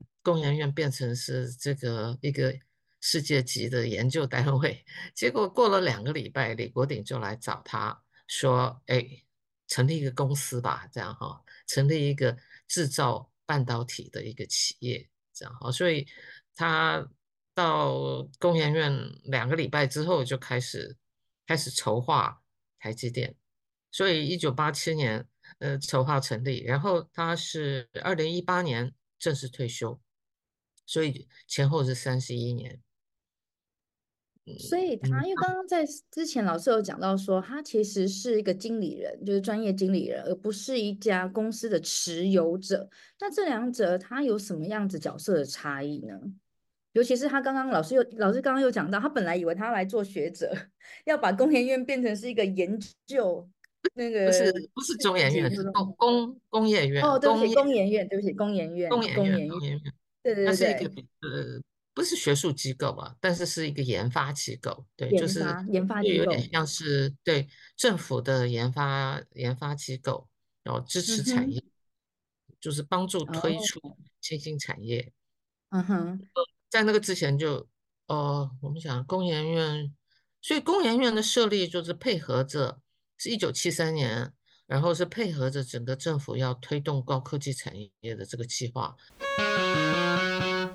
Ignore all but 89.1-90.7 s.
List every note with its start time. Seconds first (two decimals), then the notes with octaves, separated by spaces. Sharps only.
89.20 C#5
89.39 G#3
89.57 F#3
89.75 D#3
89.93 F3
90.17 F#3
90.41 F#3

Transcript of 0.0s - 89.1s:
工研院变成是这个一个世界级的研究单位，结果过了两个礼拜，李国鼎就来找他说：“哎，成立一个公司吧，这样哈，成立一个制造半导体的一个企业，这样哈。”所以他到工研院两个礼拜之后就开始开始筹划台积电，所以一九八七年。呃，筹划成立，然后他是二零一八年正式退休，所以前后是三十一年。所以他因为刚刚在之前老师有讲到说，他其实是一个经理人，就是专业经理人，而不是一家公司的持有者。那这两者他有什么样子角色的差异呢？尤其是他刚刚老师又老师刚刚又讲到，他本来以为他要来做学者，要把工研院变成是一个研究。那个不是不是中研院，是工工工业院。哦，对不起，工研院，对不起，工研院，工研院，工研院，对对对，它是一个呃，不是学术机构啊，但是是一个研发机构，对，就是研发机构，有点像是对政府的研发研发机构，然后支持产业，就是帮助推出新兴产业。嗯哼，在那个之前就，哦，我们讲工研院，所以工研院的设立就是配合着。是一九七三年，然后是配合着整个政府要推动高科技产业的这个计划，